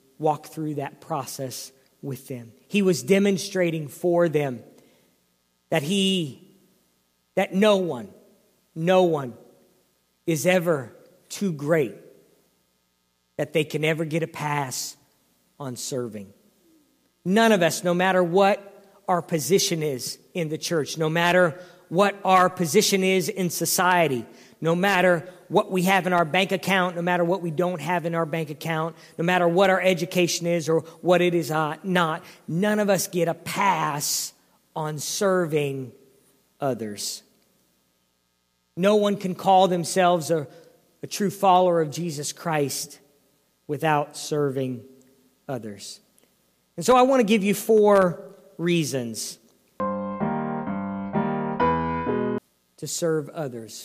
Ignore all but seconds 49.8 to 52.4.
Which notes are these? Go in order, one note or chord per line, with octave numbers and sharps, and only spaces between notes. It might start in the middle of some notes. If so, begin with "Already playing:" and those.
Already playing: G2 C5 C6
D#3 G3 A#3
G2
D#3 G3 A#3
E2 B4 B5
B2 G#3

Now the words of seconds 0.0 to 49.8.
walk through that process with them. He was demonstrating for them that he, that no one, no one is ever too great that they can ever get a pass on serving. None of us, no matter what our position is in the church, no matter what our position is in society, no matter what we have in our bank account, no matter what we don't have in our bank account, no matter what our education is or what it is uh, not, none of us get a pass on serving others. No one can call themselves a, a true follower of Jesus Christ without serving others. And so I want to give you four reasons